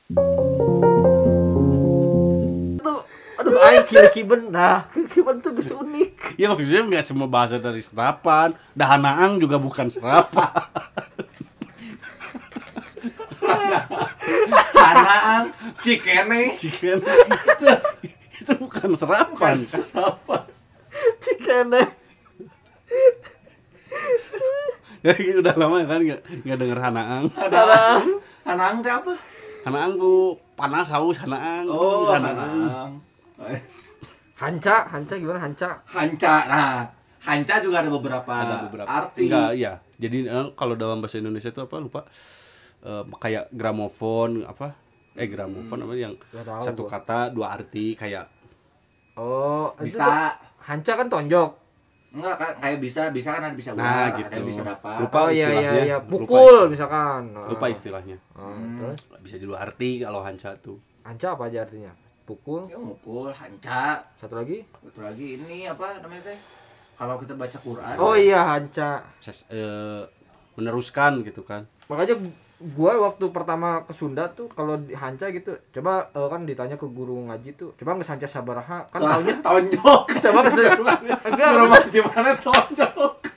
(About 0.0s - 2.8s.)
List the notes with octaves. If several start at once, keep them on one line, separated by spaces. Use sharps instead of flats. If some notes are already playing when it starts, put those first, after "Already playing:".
F2
C#5
C#3 C5
A#4
F3
A#4
F2
C5
F2
C#3
F3
F2
F2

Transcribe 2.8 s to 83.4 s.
tuh aduh aing kilikiben. Nah, kilikiben tuh geus unik. Ya maksudnya nggak semua bahasa dari serapan. Dahanaang juga bukan serapan. Kanaang, cikene. Chicken. itu bukan serapan. Apa? Cikene. Jadi udah lama kan nggak nggak denger hanaang. Kanaang. Kanaang teh apa? Hanaang bu panas haus hanaang. Oh, hanaang. Hanca, hanca gimana hanca? Hanca. Nah, hanca juga ada beberapa, Ada beberapa arti. Enggak, iya. Jadi eh, kalau dalam bahasa Indonesia itu apa lupa? Eh, kayak gramofon apa? Eh gramofon apa yang satu gua. kata dua arti kayak Oh, Bisa. Hanca kan tonjok. Enggak kan kayak bisa, bisa kan ada bisa Nah, ular, gitu. ada bisa dapat. Lupa oh iya iya iya, Lupa pukul istilah. misalkan. lupa Ah. istilahnya. Ah, Hmm. Terus Bisa di arti kalau hanca tuh. hanca apa aja artinya? Pukul. Ya mukul, hanca. Satu lagi? Satu lagi ini apa namanya teh? Kalau kita baca Quran. Oh iya hanca. Ses- eh, meneruskan gitu kan. Makanya gua waktu pertama ke Sunda tuh kalau di hanca gitu, coba eh, kan ditanya ke guru ngaji tuh, coba nggak hanca sabaraha kan Lah, taunya tonjok. coba ke enggak Rumah gimana tonjok?